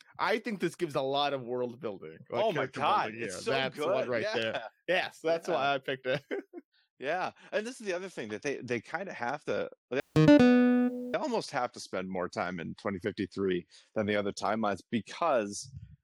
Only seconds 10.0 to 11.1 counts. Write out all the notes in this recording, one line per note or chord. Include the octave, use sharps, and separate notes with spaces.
D#3
D4
B3